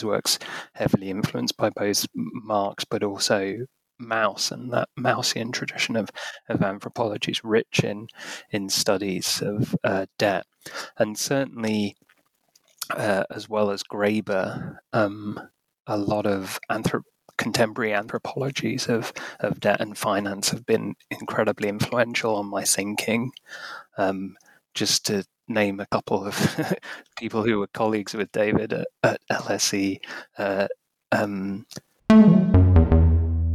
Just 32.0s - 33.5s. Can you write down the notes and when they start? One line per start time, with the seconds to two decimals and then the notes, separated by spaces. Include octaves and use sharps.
32.10 A3
32.21 G#3
32.28 E3
32.32 F#3
32.54 F#2
32.76 E2
32.91 E2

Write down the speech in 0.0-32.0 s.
works heavily influenced by both Marx, but also Mauss, and that Maussian tradition of, of anthropology is rich in in studies of uh, debt, and certainly, uh, as well as Graeber, um, a lot of anthrop- contemporary anthropologies of, of debt and finance have been incredibly influential on my thinking. Um, just to name a couple of people who were colleagues with David at, at LSE, uh, um,